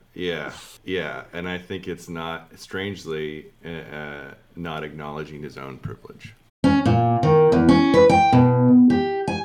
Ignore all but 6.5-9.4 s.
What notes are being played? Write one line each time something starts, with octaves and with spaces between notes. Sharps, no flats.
C#4
A#2
D#3
E2
C#4
B4
G5
B2
G4
G#5